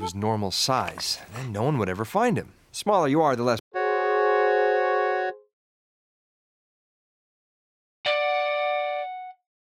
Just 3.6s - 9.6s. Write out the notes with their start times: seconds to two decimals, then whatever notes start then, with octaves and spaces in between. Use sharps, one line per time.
3.75 F#4 G#4 C5 C#5
8.06 D5 F#5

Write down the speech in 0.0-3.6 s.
his normal size, then no one would ever find him. The smaller you are, the less